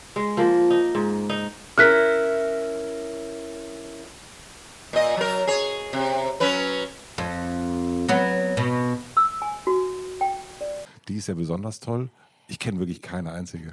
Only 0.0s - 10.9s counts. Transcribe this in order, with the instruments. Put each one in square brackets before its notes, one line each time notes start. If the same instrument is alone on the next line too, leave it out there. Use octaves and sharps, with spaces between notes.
[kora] G#3
F3 A#3
D#4
G#2
D#4
[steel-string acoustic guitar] C#4 E4 A#4 [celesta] F6 F#6 B6
[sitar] A#2 D#5
F#3 A#4
G#4 C#5
C3
F#3 C#4 B4
[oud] F2
F#3 B3
B2
[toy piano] E6
G#5
F#4
G5
D5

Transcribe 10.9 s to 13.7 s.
die ist ja besonders toll. Ich kenne wirklich keine einzige.